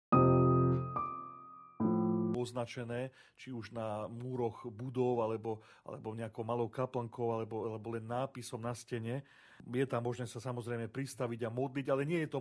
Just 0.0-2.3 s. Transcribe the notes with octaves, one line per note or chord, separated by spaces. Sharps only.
F2 C3 F3 D#6
D6
A2 F3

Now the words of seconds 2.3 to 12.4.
označené postavené, či už na múroch budov, alebo, alebo nejakou malou kaplnkou, alebo, alebo len nápisom na stene. Je tam možné sa samozrejme pristaviť a modliť, ale nie je to